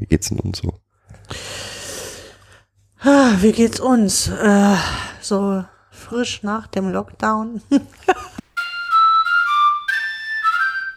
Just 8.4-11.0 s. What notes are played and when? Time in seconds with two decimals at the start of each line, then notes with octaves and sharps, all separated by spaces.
8.57 F6
8.91 E6
9.25 F6
9.47 D6
9.88 G6
9.92 A6
10.44 E6
10.52 F6
10.60 G6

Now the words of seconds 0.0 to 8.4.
Wie geht's denn uns so? Ah, Wie geht's uns? Äh, so frisch nach dem Lockdown.